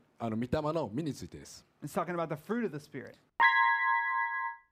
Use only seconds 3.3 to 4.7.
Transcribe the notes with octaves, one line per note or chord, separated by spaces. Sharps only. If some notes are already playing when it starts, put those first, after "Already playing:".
A#5 C6 G#6 B6